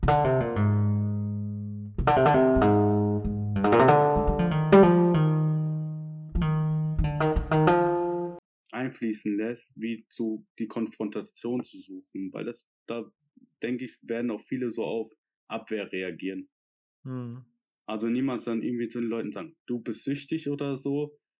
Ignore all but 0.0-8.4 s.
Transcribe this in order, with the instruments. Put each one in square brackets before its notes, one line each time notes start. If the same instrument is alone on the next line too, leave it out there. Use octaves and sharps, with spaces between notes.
[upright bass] C3
D3
C3
A#2
G#2
C3
D3
C3
D3
C3
G2
G#2
G#2
G2
G#2
A#2
C3
D3
G#3
G3
F3
D#3
G3
F3
D#3
F3
D#3
D#3
D3
D#3
D3
D#3
F3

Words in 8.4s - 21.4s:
einfließen lässt, wie so die Konfrontation zu suchen, weil das, da denke ich, werden auch viele so auf Abwehr reagieren. Hm. Also niemals dann irgendwie zu den Leuten sagen, du bist süchtig oder so,